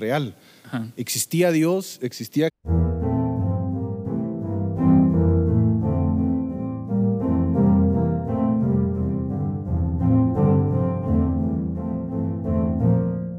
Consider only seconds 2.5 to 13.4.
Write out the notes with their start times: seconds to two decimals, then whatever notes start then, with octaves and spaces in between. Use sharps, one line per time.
2.66 E2 E3 A#3
3.01 A#2 A3 C4
3.36 G2 F3 C4
3.71 A2 G3 A#3
4.05 C3 E3 A3 C4
4.41 G2 E3 A#3
4.76 F2 E3 G3 C4
5.11 F2 E3 A#3
5.46 A2 E3 A3
5.80 F2 D3 F3 A3 C4
6.16 E2 E3 A3 C4
6.50 A2 G3 C4
6.86 A2 G3 A#3
7.20 F2 E3 A3 C4
7.55 F2 C3 G3 A#3
7.90 C3 E3 A#3
8.25 A#2 A3 C4
8.60 F2 C3 G3 A#3
8.95 E2 C3 G3 C4
9.30 G2 D3 G3
9.65 E2 C3 F3
9.99 A2 F3 C4
10.35 G2 D3 G3 C4
10.69 C3 F3 C4
11.04 E2 D3 A3 C4
11.40 E2 E3 G3
11.74 A#2 F3 A3 C4
12.09 G2 E3 A3 C4
12.44 E2 D3 A3 C4
12.79 A#2 F3 A#3